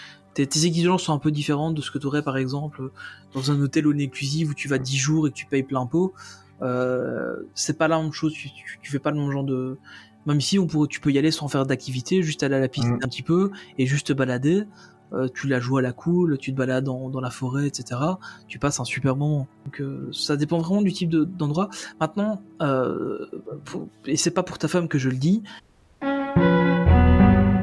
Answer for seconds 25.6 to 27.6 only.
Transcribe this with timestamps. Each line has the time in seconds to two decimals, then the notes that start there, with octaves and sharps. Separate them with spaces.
26.02 C#4
26.36 F3 C#4 B4
26.86 E1 F#3 B3
27.20 G#1 G3